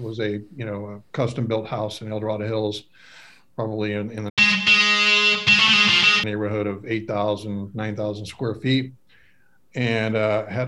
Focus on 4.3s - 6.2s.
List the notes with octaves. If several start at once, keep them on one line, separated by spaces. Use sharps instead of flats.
G#3
G#3
G#3
A3
A3
G#3
F3
G#3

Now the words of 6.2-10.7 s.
neighborhood of 8,000, 9,000 square feet, and uh, had